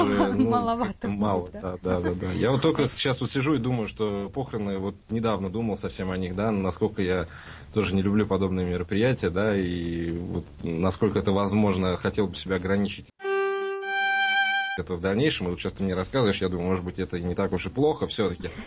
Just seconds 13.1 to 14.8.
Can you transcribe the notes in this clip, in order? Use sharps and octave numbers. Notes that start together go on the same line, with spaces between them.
G4
G5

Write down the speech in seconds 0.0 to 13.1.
Ну, Маловато. Мало, да, да, да, да. Я вот только сейчас вот сижу и думаю, что похороны, вот недавно думал совсем о них, да, насколько я тоже не люблю подобные мероприятия, да, и вот насколько это возможно, хотел бы себя ограничить